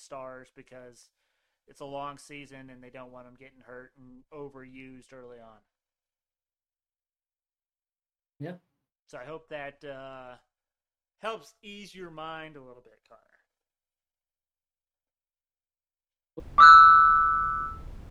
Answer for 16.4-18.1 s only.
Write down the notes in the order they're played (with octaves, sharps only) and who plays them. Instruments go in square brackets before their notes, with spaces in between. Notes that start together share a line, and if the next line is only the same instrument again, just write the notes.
[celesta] D6 E6 F#6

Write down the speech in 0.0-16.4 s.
stars because it's a long season and they don't want them getting hurt and overused early on. Yeah. So I hope that uh, helps ease your mind a little bit, Connor. A